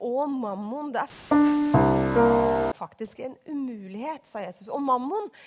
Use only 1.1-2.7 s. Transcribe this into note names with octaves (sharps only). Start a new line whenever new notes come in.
D4
C2
A#3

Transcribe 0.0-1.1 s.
og mammon. Det er